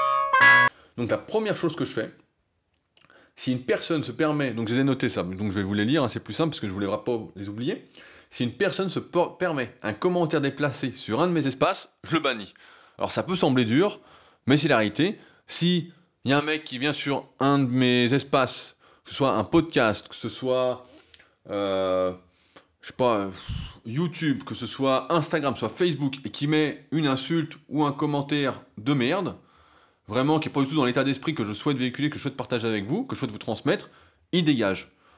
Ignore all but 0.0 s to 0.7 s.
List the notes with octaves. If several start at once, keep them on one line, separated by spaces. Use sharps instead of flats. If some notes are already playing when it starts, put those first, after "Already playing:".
Already playing: C#5 D#5
C5
B2 B4 C#5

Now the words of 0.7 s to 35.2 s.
Donc la première chose que je fais, si une personne se permet, donc je les ai notés ça, donc je vais vous les lire, hein, c'est plus simple parce que je ne voulais pas les oublier. Si une personne se permet un commentaire déplacé sur un de mes espaces, je le bannis. Alors ça peut sembler dur, mais c'est la réalité. Si il y a un mec qui vient sur un de mes espaces, que ce soit un podcast, que ce soit euh, YouTube, que ce soit Instagram, soit Facebook, et qui met une insulte ou un commentaire de merde, vraiment qui n'est pas du tout dans l'état d'esprit que je souhaite véhiculer, que je souhaite partager avec vous, que je souhaite vous transmettre, il dégage.